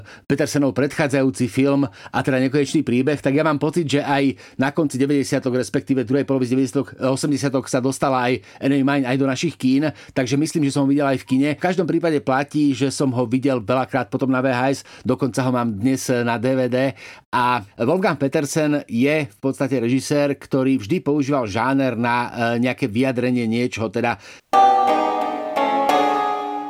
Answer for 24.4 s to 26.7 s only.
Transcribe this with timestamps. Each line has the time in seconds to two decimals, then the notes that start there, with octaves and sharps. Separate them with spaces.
24.53 B2 G4
24.87 G#3 B3 D#4
25.21 D3
25.56 F3 A3 C#4
25.89 D3 G#4